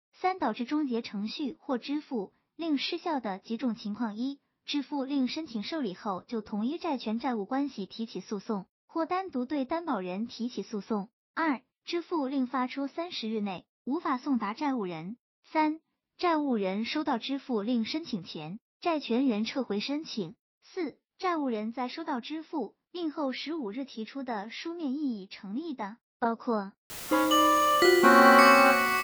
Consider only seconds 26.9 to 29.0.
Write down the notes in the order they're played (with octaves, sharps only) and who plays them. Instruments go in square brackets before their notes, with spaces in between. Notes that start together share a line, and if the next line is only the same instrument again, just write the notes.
[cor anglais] C#4 [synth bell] D#4 C5 B5
[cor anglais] D5 [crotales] F#7
[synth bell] F4 F#4 [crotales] B6
[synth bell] A#3 [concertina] C4 C#4 G5 [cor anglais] F#4
[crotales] D6 C#7
[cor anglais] F#4